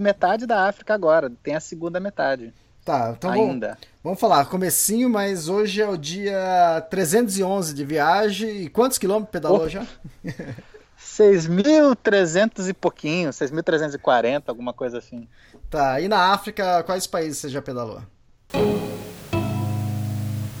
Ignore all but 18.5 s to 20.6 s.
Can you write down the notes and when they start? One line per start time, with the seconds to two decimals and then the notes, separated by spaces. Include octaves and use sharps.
18.54 G#2 B2 C#4
19.33 G#2 C3 E4